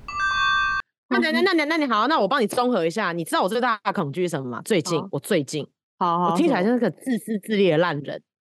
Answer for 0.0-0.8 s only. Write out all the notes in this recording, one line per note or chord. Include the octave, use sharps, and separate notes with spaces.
D6
G6
C#6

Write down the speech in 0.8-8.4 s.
那那那那那那你好，那我帮你综合一下，你知道我最大的恐惧是什么吗？最近我最近，好，我听起来像是个自私自利的烂人。